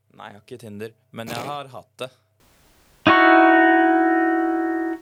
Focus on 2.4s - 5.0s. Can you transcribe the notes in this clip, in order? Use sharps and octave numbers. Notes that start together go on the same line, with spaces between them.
D#4 E4 F#4 C#6